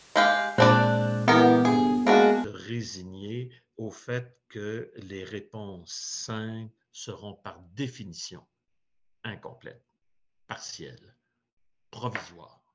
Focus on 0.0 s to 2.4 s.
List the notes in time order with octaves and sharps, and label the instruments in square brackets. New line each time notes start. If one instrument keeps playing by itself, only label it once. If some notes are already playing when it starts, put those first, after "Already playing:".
[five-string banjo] G#3 G4 F5
[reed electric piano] A#2 G#3 F#6 [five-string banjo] C4 D4 D5
[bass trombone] E3 [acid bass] B3 [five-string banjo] G4 A#4
[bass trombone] G1 [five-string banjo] G#4
[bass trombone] G#3 [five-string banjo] A#3 D4 F#4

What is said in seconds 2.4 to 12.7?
résigner au fait que les réponses simples seront par définition incomplète, partielle, provisoire.